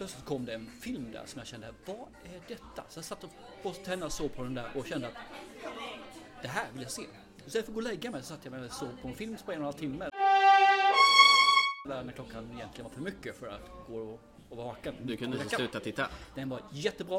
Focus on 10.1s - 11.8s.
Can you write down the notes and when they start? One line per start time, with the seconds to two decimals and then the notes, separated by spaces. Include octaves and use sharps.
10.21 G4
10.97 C#6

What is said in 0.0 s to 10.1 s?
plötsligt kom det en film där som jag kände, vad är detta? Så jag satt och borstade tänderna och såg på den där och kände att det här vill jag se. Så för att gå och lägga mig så satt jag mig och såg på en film på en och en halv timme